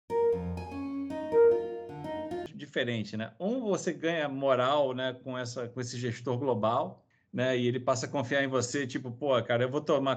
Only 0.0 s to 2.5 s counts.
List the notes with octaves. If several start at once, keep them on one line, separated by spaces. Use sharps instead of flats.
A#4
F2
G#5
C#4
D#4
A#4
F4
D3
D#4
F4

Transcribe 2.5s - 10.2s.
diferentes, né? Um, você ganha moral, né, com, essa, com esse gestor global, né, e ele passa a confiar em você, tipo, pô, cara, eu vou tomar